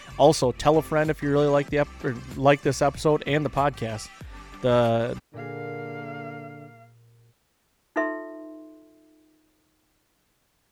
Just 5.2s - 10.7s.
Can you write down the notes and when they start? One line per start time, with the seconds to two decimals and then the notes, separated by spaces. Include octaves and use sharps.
5.34 A#2 D3 A#3 F#4 G#4 F5
7.96 D#4 F4 A4 B4 E5 C6